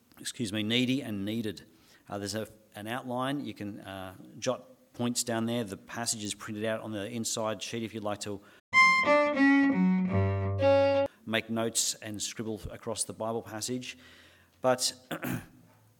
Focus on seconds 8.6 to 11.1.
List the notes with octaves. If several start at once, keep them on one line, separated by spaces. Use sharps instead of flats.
C6
D4
C#4
F#3
G2
C#4